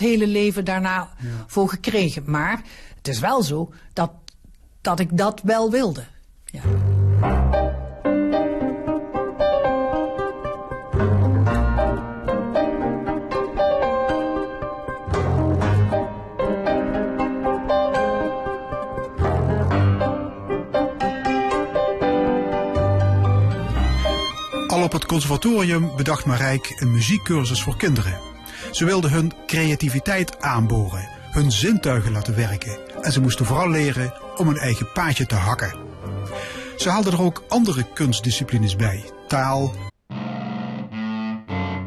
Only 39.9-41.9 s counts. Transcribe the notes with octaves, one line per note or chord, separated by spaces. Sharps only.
C2 A2
A2
F#2 C3 A4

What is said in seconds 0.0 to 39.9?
hele leven daarna ja. voor gekregen. Maar het is wel zo dat, dat ik dat wel wilde. Ja. Op het conservatorium bedacht Marijke een muziekcursus voor kinderen. Ze wilde hun creativiteit aanboren, hun zintuigen laten werken en ze moesten vooral leren om een eigen paadje te hakken. Ze haalde er ook andere kunstdisciplines bij: taal,